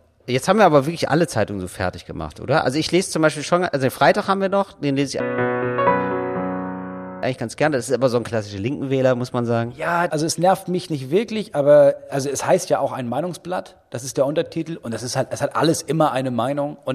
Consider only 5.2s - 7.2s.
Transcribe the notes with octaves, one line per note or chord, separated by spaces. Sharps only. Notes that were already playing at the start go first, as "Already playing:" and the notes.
Already playing: B2 B3 C#4
B2
B2
C#5
F#2 B4
F#3
F#2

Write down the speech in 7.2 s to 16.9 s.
eigentlich ganz gerne. Das ist aber so ein klassischer Linkenwähler, muss man sagen. Ja, also es nervt mich nicht wirklich, aber also es heißt ja auch ein Meinungsblatt, das ist der Untertitel und das ist halt, es hat alles immer eine Meinung und